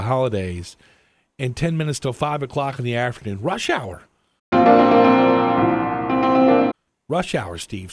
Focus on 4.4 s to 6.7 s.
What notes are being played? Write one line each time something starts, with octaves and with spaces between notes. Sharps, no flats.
A#1 A#2 F3 C4 F4
A#3 D4
C4
A#3
C4
C2 A#2 F3
C4
C4
C4
A#3 D4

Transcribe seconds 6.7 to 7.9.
rush hour, Steve.